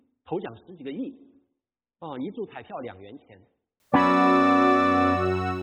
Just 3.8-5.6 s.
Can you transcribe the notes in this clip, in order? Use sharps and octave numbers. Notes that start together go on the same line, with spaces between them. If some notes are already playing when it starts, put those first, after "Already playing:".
F#2 B3 C#4 F#4 D5 B5 E6